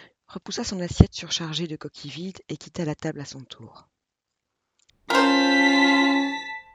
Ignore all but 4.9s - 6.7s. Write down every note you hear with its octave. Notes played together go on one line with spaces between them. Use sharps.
C#4 F4 A#4 C5 A5 B6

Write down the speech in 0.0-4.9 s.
repoussa son assiette surchargée de coquilles vides et quitta la table à son tour.